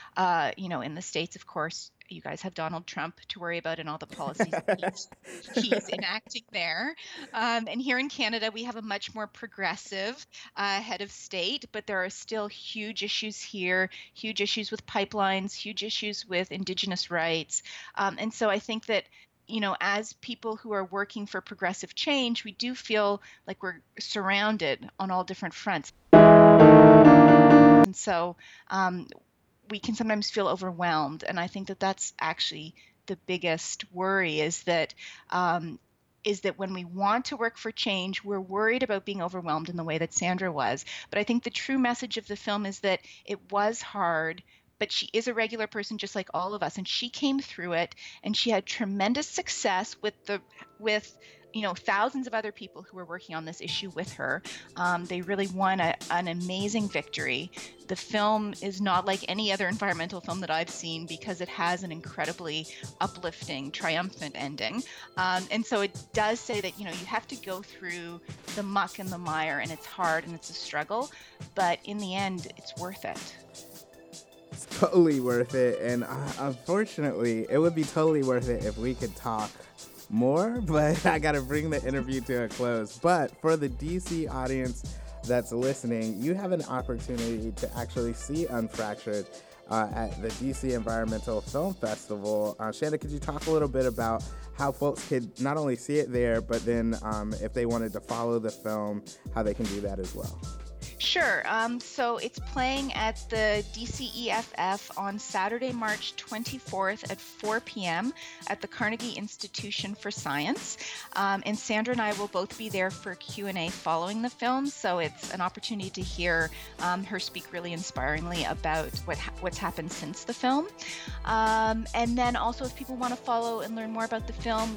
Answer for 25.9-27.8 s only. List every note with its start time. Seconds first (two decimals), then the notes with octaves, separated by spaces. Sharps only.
26.13 E3 G#3 E4
26.59 D#3 A3 D#4
27.05 A#3 D4
27.28 D4
27.50 D4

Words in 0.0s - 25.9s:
Uh, you know, in the States, of course, you guys have Donald Trump to worry about and all the policies he's, he's, enacting there. Um, and here in Canada, we have a much more progressive uh, head of state, but there are still huge issues here, huge issues with pipelines, huge issues with Indigenous rights. Um, and so I think that you know, as people who are working for progressive change, we do feel like we're surrounded on all different fronts.